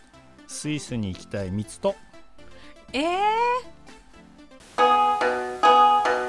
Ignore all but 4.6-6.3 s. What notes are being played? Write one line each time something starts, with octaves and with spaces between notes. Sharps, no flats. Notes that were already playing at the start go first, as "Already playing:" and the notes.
B3 G#4
B2
B3 G#4
B2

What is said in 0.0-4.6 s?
スイスに行きたいミツと。えー、